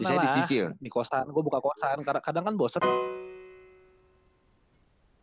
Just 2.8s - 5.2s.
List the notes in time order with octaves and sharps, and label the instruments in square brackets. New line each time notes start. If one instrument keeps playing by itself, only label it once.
[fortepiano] F#3 B4 D#5 C6